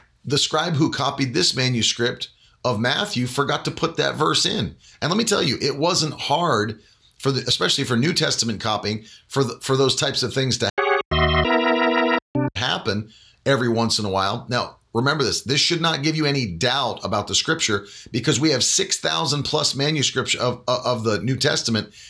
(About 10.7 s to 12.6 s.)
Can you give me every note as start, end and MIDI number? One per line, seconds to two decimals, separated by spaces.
10.78 11.01 67
10.78 11.01 68
10.78 11.01 73
10.78 11.01 78
11.11 11.44 39
11.11 11.44 66
11.11 11.44 75
11.11 11.44 76
11.11 11.44 84
11.45 12.18 59
11.45 12.18 64
11.45 12.18 70
11.45 12.18 76
11.45 12.18 82
12.35 12.48 48
12.35 12.48 62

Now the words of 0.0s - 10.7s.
the scribe who copied this manuscript of Matthew forgot to put that verse in. And let me tell you, it wasn't hard for the, especially for New Testament copying, for the, for those types of things to